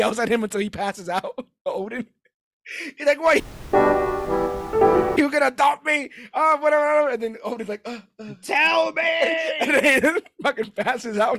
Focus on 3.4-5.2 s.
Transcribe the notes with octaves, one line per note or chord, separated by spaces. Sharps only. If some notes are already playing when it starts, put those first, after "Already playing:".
B2 G3 D4 F#4 G4
E3 G3 B3 E4
A4
E3 G3 B3 E4 G4
F#4